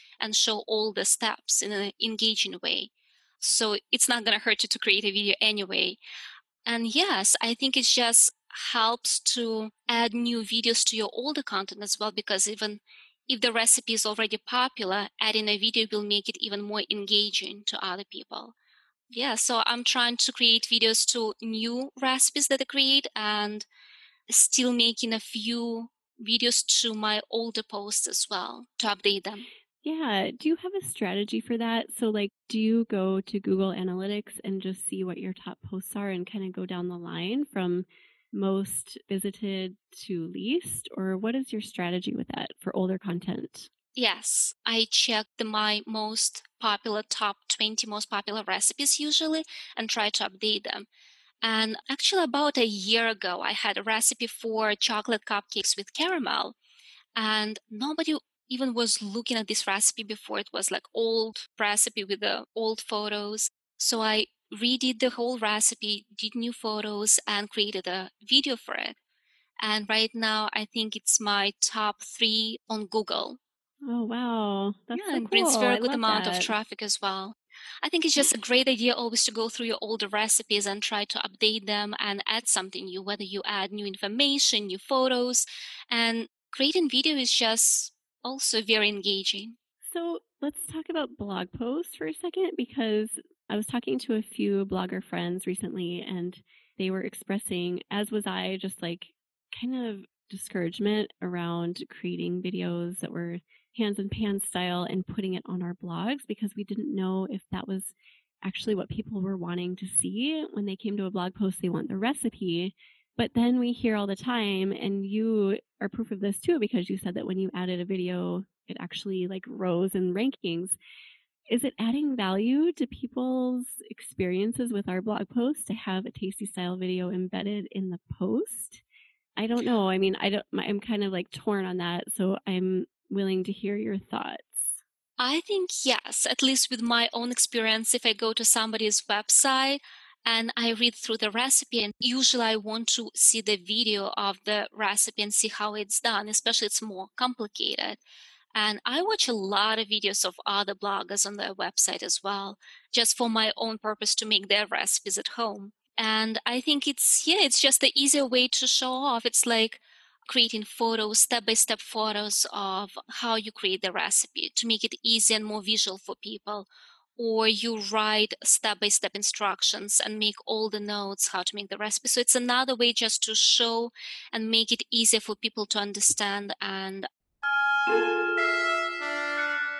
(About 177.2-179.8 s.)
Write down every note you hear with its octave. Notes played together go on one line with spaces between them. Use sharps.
G#5 F6
F4 G#4 A4 E7
E5 B6 C7
D4
F#6 C#7